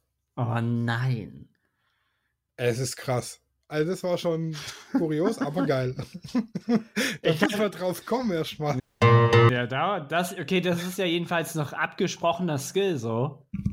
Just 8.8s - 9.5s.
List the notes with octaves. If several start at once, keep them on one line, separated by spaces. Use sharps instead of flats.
A#2
A#2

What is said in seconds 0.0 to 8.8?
Oh nein. Es ist krass. Also das war schon kurios, aber geil. da Ich muss man drauf kommen erstmal.